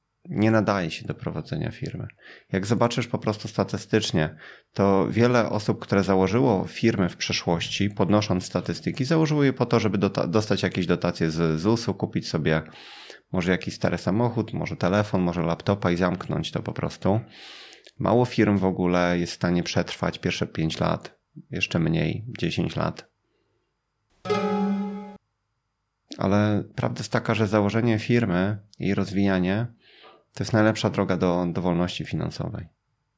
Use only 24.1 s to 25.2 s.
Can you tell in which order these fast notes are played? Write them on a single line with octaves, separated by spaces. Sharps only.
F#3 G#4 G3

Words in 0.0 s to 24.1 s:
nie nadaje się do prowadzenia firmy. Jak zobaczysz po prostu statystycznie, to wiele osób, które założyło firmy w przeszłości, podnosząc statystyki, założyło je po to, żeby dostać jakieś dotacje z ZUS-u, kupić sobie może jakiś stary samochód, może telefon, może laptopa i zamknąć to po prostu. Mało firm w ogóle jest w stanie przetrwać pierwsze 5 lat, jeszcze mniej 10 lat.